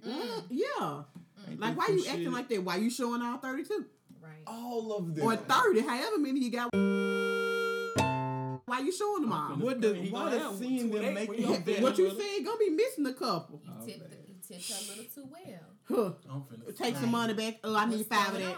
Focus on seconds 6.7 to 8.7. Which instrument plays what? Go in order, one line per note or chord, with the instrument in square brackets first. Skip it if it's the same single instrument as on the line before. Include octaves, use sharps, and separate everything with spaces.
[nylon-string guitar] G3 [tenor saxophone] A#4
[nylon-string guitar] C3 C#5 A5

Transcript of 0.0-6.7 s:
Mm, yeah. Ain't Like why some you acting like that? Why you showing all thirty two Right. all of them? or thirty? However many you got.